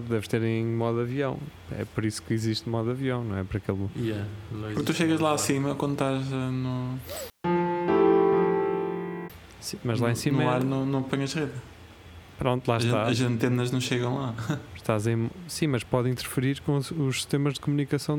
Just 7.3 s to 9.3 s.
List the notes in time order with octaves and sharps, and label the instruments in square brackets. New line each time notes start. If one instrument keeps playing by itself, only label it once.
[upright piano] F3
A3 E4 G4
F3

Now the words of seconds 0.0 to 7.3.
deves ter em modo avião. É por isso que existe modo avião, não é para aquele. Yeah, Porque tu chegas lá acima quando estás eh, no.